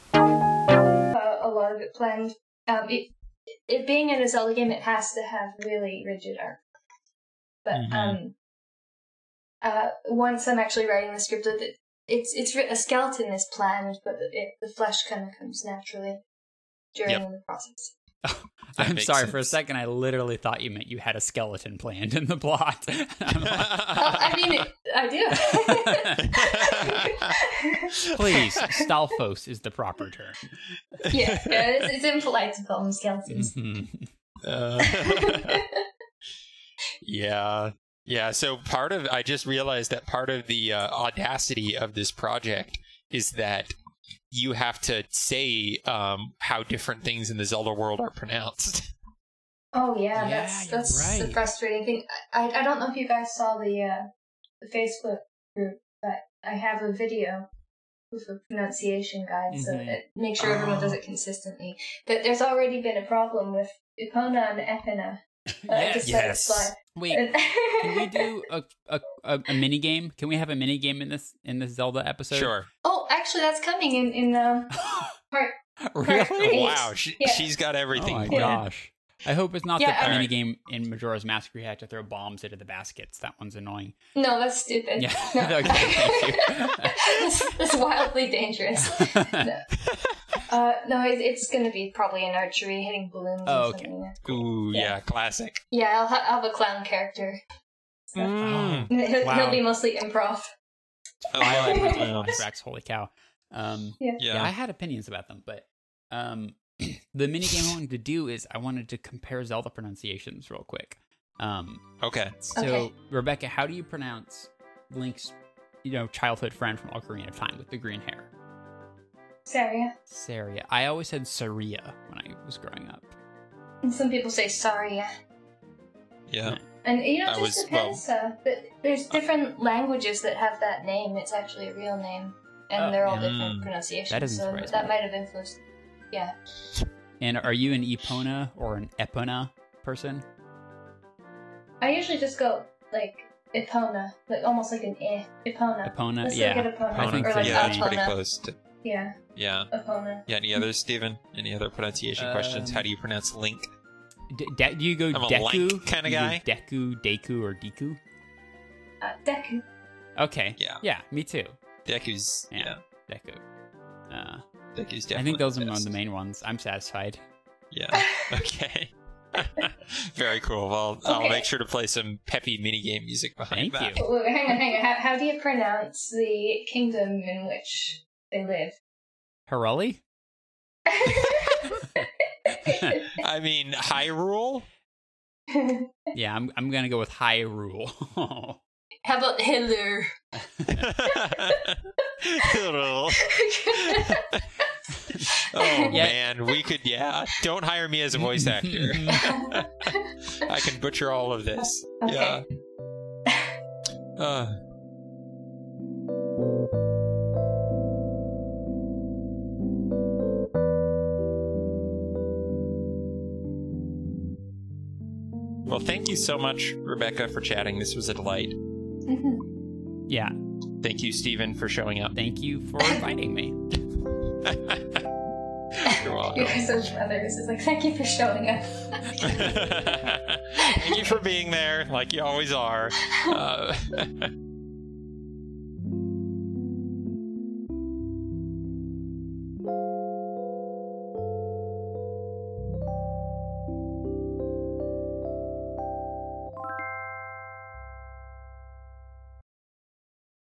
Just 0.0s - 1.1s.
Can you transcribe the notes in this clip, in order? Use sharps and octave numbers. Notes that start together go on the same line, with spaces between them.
D#3 A#3 D#4 G#4 D#5 G#5
G#5
C3 G3 C4 F4 D5
F5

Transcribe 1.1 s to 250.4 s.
a, a lot of it planned. Um, it, it being in a Zelda game, it has to have really rigid art. But Mhm. um, uh, once I'm actually writing the script, it, it's it's a skeleton is planned, but it, the flesh kind of comes naturally during Yep. the process. That I'm makes sorry, for a second, I literally thought you meant you had a skeleton planned in the plot. I'm like, Oh, I mean, it, I do. Please, Stalfos is the proper term. yeah, yeah it's, it's impolite to call them skeletons. Mhm. Uh, yeah. Yeah. So part of, I just realized that part of the uh, audacity of this project is that you have to say um, how different things in the Zelda world are pronounced. Oh yeah, Yeah, that's you're that's the frustrating thing. I I don't know if you guys saw the uh, the Facebook group, but I have a video with a pronunciation guide, so Mhm. that make sure everyone does Oh. it consistently. But there's already been a problem with Epona and Epina. Uh, Yes. just yes. Let it slide. Wait, can we do a, a, a, a mini game? Can we have a mini game in this in this Zelda episode? Sure. oh, actually, that's coming in in uh, part. really? Eight. Wow, she, Yeah. she's got everything. Oh everything. my planned. gosh. I hope it's not Yeah, the I- mini game in Majora's Mask where you have to throw bombs into the baskets. That one's annoying. No, that's stupid. Yeah. No. Okay, thank you. that's, that's wildly dangerous. No. Uh, no, it, it's going to be probably an archery hitting balloons Oh, okay. something. Ooh, Yeah. yeah, classic. Yeah, I'll, ha- I'll have a clown character. So, Mm. he'll, Wow. he'll be mostly improv. I like Violet clowns. Rex, holy cow. Um, Yeah. yeah. I had opinions about them, but um, the mini game I wanted to do is I wanted to compare Zelda pronunciations real quick. Um, Okay. so Okay. Rebecca, how do you pronounce Link's, you know, childhood friend from Ocarina of Time with the green hair? Saria. Saria. I always said Saria when I was growing up. And some people say Saria. Yeah. And you know, I it just was- depends. uh, but there's different languages that have that name. It's actually a real name, and Oh, they're all yeah. different Mm. pronunciations. That doesn't so surprise that me. might have influenced. Yeah. And are you an Epona or an Epona person? I usually just go like Epona, like almost like an eh. Epona. Epona? Let's yeah. Epona. I think or like yeah, that's pretty close. To, Yeah, yeah. Epona. Yeah. Any others, Stephen? Any other pronunciation questions? Um, How do you pronounce Link? D- de- do you go I'm a Deku? Link kinda Do you go guy. Deku, Deku, or Deku? Uh, Deku. Okay. Yeah. Yeah, me too. Deku's. Yeah. Yeah. Deku. Uh, Deku's definitely. I think those are the one of the main ones. I'm satisfied. Yeah. Okay. Very cool. Well, I'll make sure to play some peppy minigame music behind Thank that. you. Wait, hang on, hang on. How, how do you pronounce the kingdom in which they live? Haruli? I mean, Hyrule. Yeah, I'm I'm gonna go with Hyrule. how about Hello? Hyrule. oh Yeah. man, we could. Yeah, don't hire me as a voice actor. I can butcher all of this. Okay. Yeah. Uh, well, thank you so much, Rebecca, for chatting. This was a delight. Mhm. yeah, Thank you, Stephen, for showing up. thank you for inviting me. You're welcome. You guys are brothers. It's like, thank you for showing up. Thank you for being there, like you always are. Uh,